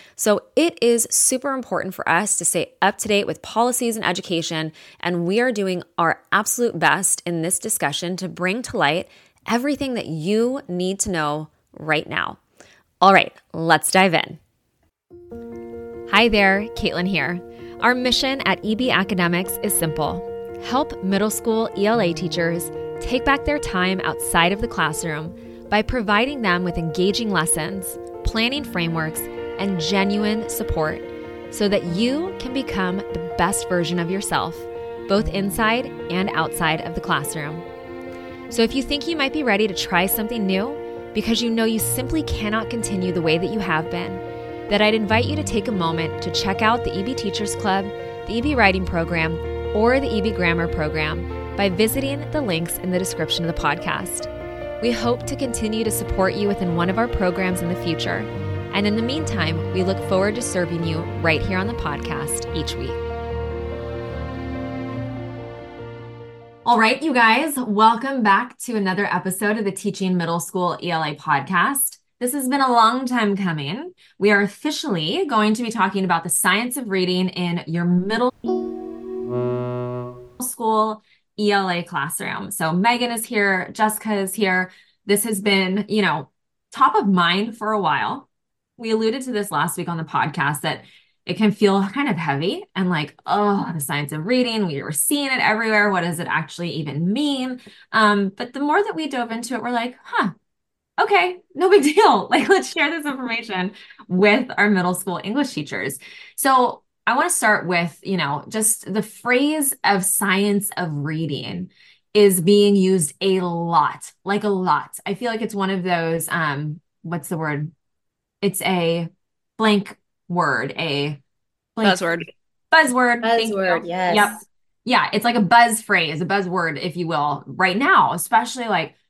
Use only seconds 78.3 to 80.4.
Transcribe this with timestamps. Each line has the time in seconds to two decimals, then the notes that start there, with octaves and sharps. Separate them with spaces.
78.44 A#3 E4 F#4
79.24 B2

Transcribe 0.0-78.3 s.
So it is super important for us to stay up to date with policies and education, and we are doing our absolute best in this discussion to bring to light everything that you need to know right now. All right, let's dive in. Hi there, Caitlin here. Our mission at EB Academics is simple help middle school ELA teachers take back their time outside of the classroom by providing them with engaging lessons, planning frameworks, and genuine support so that you can become the best version of yourself, both inside and outside of the classroom. So, if you think you might be ready to try something new because you know you simply cannot continue the way that you have been, that I'd invite you to take a moment to check out the EB Teachers Club, the EB Writing Program, or the EB Grammar Program by visiting the links in the description of the podcast. We hope to continue to support you within one of our programs in the future. And in the meantime, we look forward to serving you right here on the podcast each week. All right, you guys, welcome back to another episode of the Teaching Middle School ELA podcast. This has been a long time coming. We are officially going to be talking about the science of reading in your middle